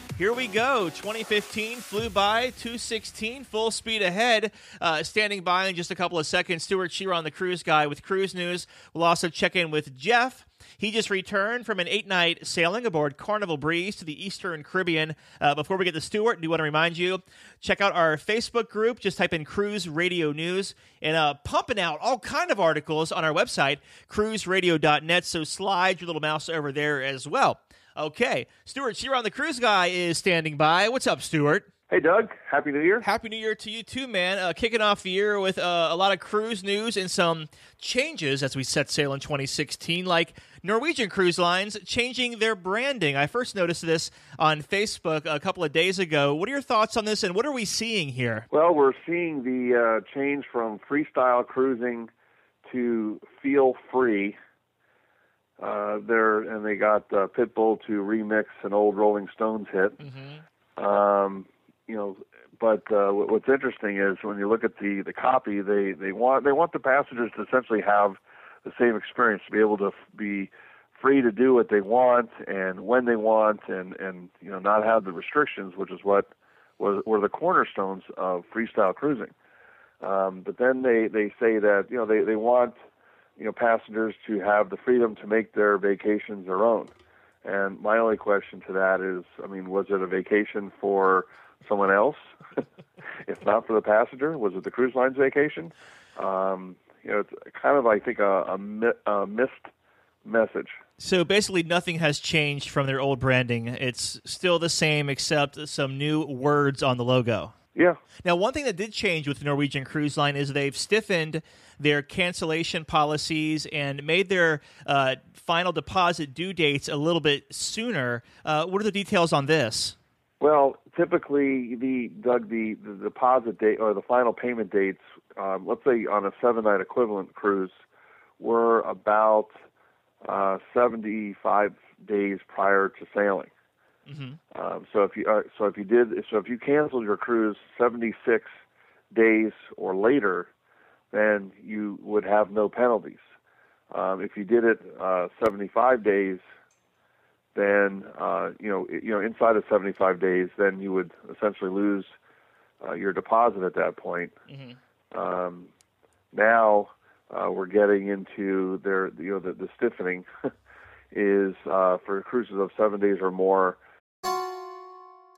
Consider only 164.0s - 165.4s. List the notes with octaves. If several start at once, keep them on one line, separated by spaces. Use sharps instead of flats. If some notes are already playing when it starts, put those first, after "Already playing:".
F4 F#4 F5 F#5 A5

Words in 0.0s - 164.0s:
Here we go. 2015 flew by, 216, full speed ahead. Uh, standing by in just a couple of seconds, Stewart Chiron, the cruise guy with cruise news. We'll also check in with Jeff. He just returned from an eight night sailing aboard Carnival Breeze to the Eastern Caribbean. Uh, before we get to Stewart, I do want to remind you check out our Facebook group. Just type in Cruise Radio News and uh, pumping out all kind of articles on our website, cruiseradio.net. So slide your little mouse over there as well. Okay, Stewart Chiron, the cruise guy, is standing by. What's up, Stewart? Hey, Doug. Happy New Year. Happy New Year to you too, man. Uh, kicking off the year with uh, a lot of cruise news and some changes as we set sail in 2016, like Norwegian Cruise Lines changing their branding. I first noticed this on Facebook a couple of days ago. What are your thoughts on this, and what are we seeing here? Well, we're seeing the uh, change from freestyle cruising to feel free. Uh, there, and they got uh, Pitbull to remix an old Rolling Stones hit. Mm-hmm. Um, you know, but uh, what's interesting is when you look at the the copy, they they want they want the passengers to essentially have the same experience, to be able to f- be free to do what they want and when they want, and and you know not have the restrictions, which is what was were the cornerstones of freestyle cruising. Um, but then they they say that you know they they want you know passengers to have the freedom to make their vacations their own. And my only question to that is, I mean, was it a vacation for someone else? if not for the passenger, was it the cruise line's vacation? Um, you know, it's kind of, I think, a, a, mi- a missed message. So basically, nothing has changed from their old branding. It's still the same, except some new words on the logo. Yeah. Now, one thing that did change with the Norwegian Cruise Line is they've stiffened their cancellation policies and made their uh, final deposit due dates a little bit sooner. Uh, what are the details on this? Well, typically, the Doug, the, the deposit date or the final payment dates, um, let's say on a seven night equivalent cruise, were about uh, 75 days prior to sailing. Mm-hmm. Um, so if you uh, so if you did so if you canceled your cruise 76 days or later, then you would have no penalties. Um, if you did it uh, 75 days, then uh, you know you know inside of 75 days, then you would essentially lose uh, your deposit at that point. Mm-hmm. Um, now uh, we're getting into their you know the, the stiffening is uh, for cruises of seven days or more.